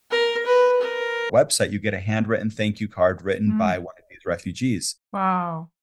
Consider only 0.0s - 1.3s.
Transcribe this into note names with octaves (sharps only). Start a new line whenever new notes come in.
A#4
B4
A#4